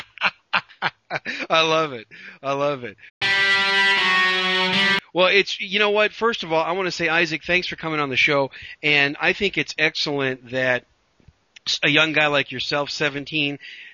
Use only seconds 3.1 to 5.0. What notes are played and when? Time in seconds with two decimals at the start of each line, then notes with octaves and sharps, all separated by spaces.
3.23 G3
3.98 F#3
4.73 G3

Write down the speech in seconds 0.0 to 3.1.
I love it. I love it.